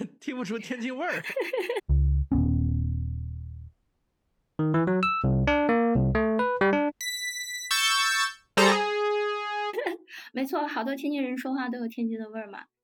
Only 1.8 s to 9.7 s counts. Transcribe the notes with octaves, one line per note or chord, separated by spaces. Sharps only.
C#2
D#1 F#2 B3 C#4
D#3
E3
F#3
E6
C2
D4
A#3
C2
A3
B4
G3
D4
B6
C#6 E6 G6 A6
G3 G#4 A4 C5 A#5
G#4